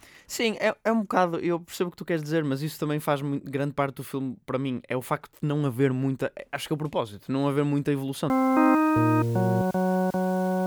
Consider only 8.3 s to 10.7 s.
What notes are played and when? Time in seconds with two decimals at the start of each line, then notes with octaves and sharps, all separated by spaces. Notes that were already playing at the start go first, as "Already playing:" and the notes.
Already playing: C4
8.57 D#4
8.96 A#2
9.35 F#3
9.74 F#3
10.14 F#3